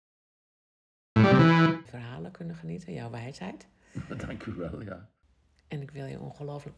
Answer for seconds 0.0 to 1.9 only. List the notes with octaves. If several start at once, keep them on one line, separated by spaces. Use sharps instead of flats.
A2
G3
C3
E3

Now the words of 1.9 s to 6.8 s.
verhalen kunnen genieten, jouw wijsheid. Dank u wel, ja. En ik wil je ongelooflijk